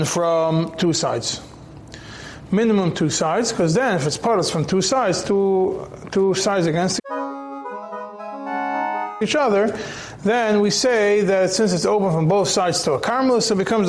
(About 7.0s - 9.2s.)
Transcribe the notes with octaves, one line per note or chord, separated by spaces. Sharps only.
C#5
C#4 B4 D#5
G#4
G#4
G#4 B4
G#3
E5
G#3 B4 D#5
G#3
E5 G#5
C#4
F#5 A5
G#3
D#4
G#4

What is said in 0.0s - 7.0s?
from two sides minimum two sides, because then if it's parts from two sides, two, two sides against